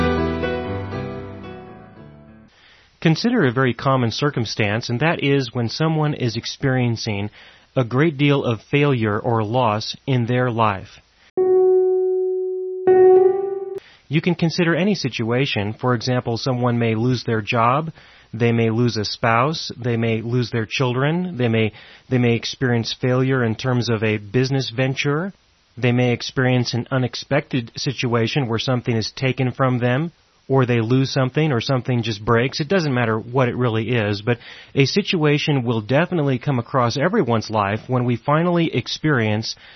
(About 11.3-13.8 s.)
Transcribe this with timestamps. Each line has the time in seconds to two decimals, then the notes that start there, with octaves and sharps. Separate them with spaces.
11.37 F#4
12.87 F#4
13.16 G4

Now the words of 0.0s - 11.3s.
Consider a very common circumstance, and that is when someone is experiencing a great deal of failure or loss in their life.